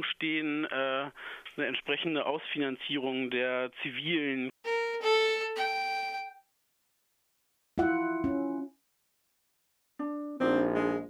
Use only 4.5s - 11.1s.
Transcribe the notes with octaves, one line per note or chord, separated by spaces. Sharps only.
A#4
A4
G5
E4 F4 E5 F#5
C#4
D4
A#1 C4 D4 D#4 F#4
G#3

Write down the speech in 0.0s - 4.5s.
stehen, äh, eine entsprechende Ausfinanzierung der zivilen